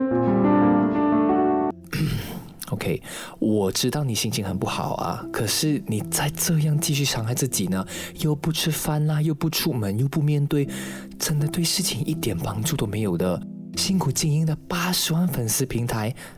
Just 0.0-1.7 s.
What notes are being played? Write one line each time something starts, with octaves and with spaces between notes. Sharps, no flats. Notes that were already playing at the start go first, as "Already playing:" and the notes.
Already playing: C4
A#2
G3
D4
A#3
A3
D4
A3
F#4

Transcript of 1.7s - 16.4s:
OK，我知道你心情很不好啊，可是你再这样继续伤害自己呢，又不吃饭啦，又不出门，又不面对，真的对事情一点帮助都没有的。辛苦经营的八十万粉丝平台，